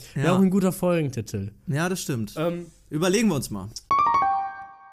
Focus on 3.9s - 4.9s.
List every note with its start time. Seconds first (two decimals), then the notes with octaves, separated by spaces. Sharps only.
3.91 C#6
3.99 D6
4.06 A#5
4.14 C#6
4.22 G5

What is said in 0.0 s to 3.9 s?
Wäre Ja. auch ein guter Folgentitel. Ja, das stimmt. Ähm, Überlegen wir uns mal.